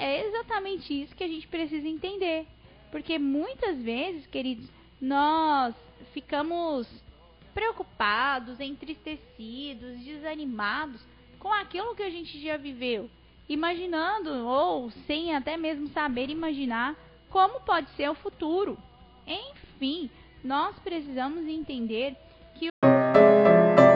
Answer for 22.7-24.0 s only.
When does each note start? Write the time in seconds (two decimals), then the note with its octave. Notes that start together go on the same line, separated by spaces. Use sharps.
22.83 C3 C#5 D#5
23.14 G#3 D5 E5
23.45 F3 D5 E5
23.77 C3 D5 E5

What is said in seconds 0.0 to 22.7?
é exatamente isso que a gente precisa entender. Porque muitas vezes, queridos, nós ficamos preocupados, entristecidos, desanimados com aquilo que a gente já viveu, imaginando ou sem até mesmo saber imaginar como pode ser o futuro. Enfim, nós precisamos entender que